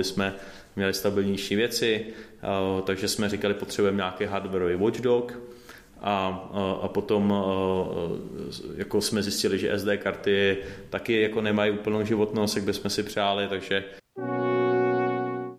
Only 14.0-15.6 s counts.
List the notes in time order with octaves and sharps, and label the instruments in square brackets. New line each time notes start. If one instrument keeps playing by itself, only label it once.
[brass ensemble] B2 F#3 A#3 C#4 F#4